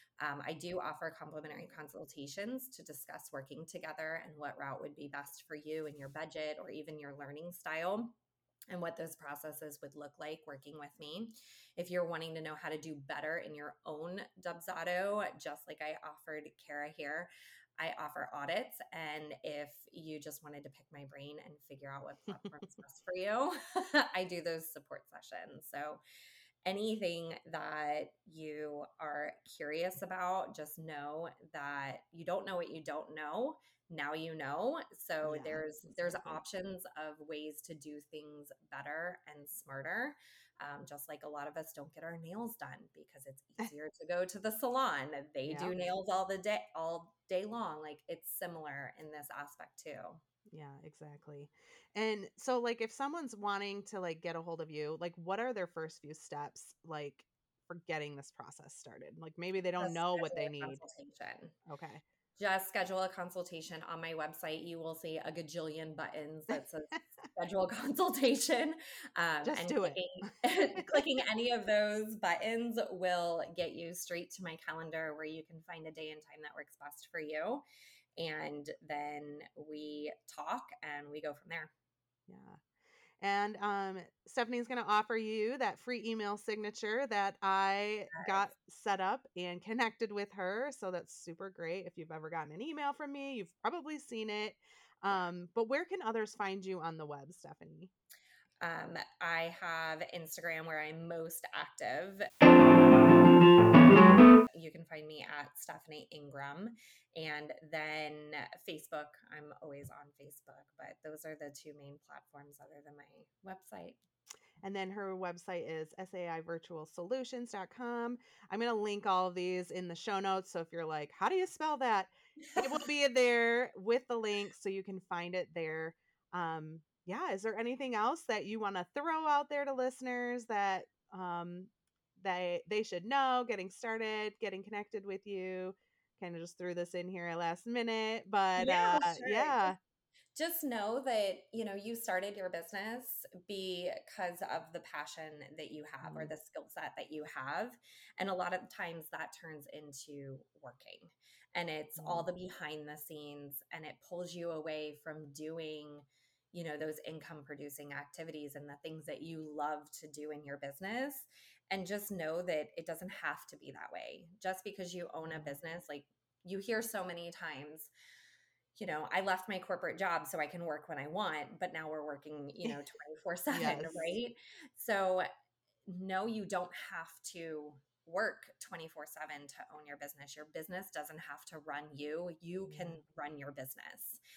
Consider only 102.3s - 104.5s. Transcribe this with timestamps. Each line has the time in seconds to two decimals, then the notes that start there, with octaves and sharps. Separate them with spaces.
102.42 F3 C4 D4
102.58 A2
102.75 F3
102.92 A2
103.09 F3
103.25 F3
103.41 F3
103.58 A2
103.74 E3 B3 C#4
103.89 E3 G3
103.96 F#3 G#3
104.07 G2
104.18 A3 B3